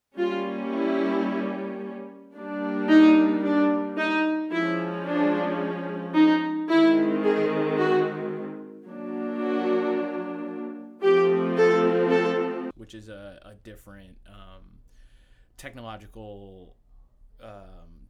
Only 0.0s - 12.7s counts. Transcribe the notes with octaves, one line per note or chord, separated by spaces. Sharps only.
G3 A#3 C#4 F4
E4
G3 A#3 D4
D#4
D4
D#4
F3 G#3 C#4 E4
D4
D#4
D#3 G#3 C4 E4
G#4
F#4
F#3 A#3 D4
F#4
F3 A3 C4 G4
A4
A4